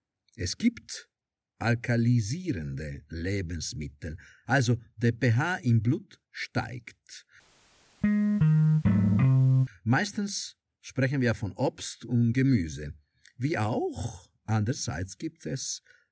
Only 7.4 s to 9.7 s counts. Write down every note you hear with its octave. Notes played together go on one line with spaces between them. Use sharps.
G#3
D#3
G#2 F#3 A3
C3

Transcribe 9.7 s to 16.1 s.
meistens sprechen wir von Obst und Gemüse. Wie auch, andererseits gibt es